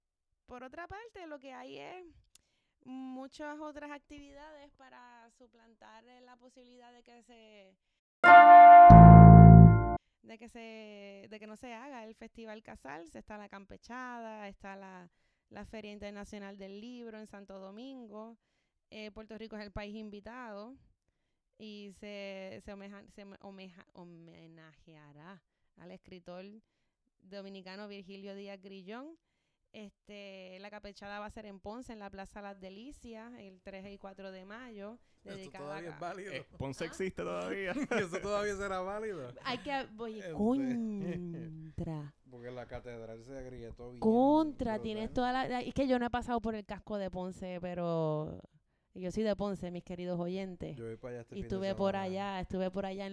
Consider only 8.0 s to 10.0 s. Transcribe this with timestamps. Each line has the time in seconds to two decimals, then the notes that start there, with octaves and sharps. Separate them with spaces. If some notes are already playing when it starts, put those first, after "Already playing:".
8.24 D4 F4 F5
8.90 A1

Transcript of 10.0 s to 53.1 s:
de que se de que no se haga el festival Casals está la campechada está la, la feria internacional del libro en Santo Domingo. Eh, Puerto Rico es el país invitado y se se, homeja- homenajeará al escritor dominicano Virgilio Díaz Grillón este, la capechada va a ser en Ponce, en la Plaza Las Delicias, el 3 y 4 de mayo. Esto dedicada todavía a- es válido. Eh, Ponce ¿Ah? existe todavía. Eso todavía será válido. Hay que, oye, Este. contra, Porque la catedral se agrietó bien. contra, brutal. tienes toda la... Es que yo no he pasado por el casco de Ponce, pero yo soy de Ponce, mis queridos oyentes. Yo voy para allá este y fin de estuve por allá, estuve por allá en